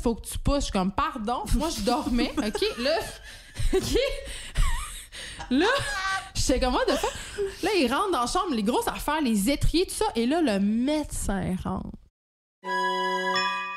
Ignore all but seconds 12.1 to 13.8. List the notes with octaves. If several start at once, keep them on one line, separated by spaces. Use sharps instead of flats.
F#3 B5 G#6
D6 A#6 D#7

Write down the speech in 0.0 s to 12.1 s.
faut que tu pousses. Je suis comme, pardon? Moi, je dormais. OK? Là, OK? Là, j'étais comme, what the fuck? Là, il rentre dans la chambre, les grosses affaires, les étriers, tout ça. Et là, le médecin rentre.